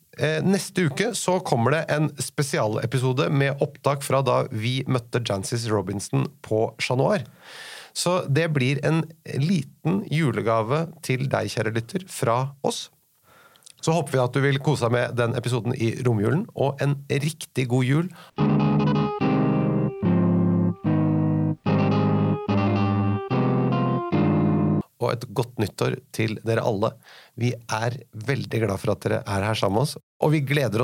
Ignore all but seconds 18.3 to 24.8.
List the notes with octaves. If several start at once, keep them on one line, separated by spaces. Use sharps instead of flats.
D#2 D3 G#3 B3 G#4
G4
G#4
G#4
B4
G#4
C2 C3 D#3 G#3 C4 G4
G#2 F3 C4
G#2 D#3 B3 D#4
G#2 D#3 G3 C4 D#4 G#4
G4
G#4
G#2 G3 D4 G#4
G4
F4
G4
C2 C3 F3 G#3 B3 G4
F4
G2 D#3 G#3 D4 F4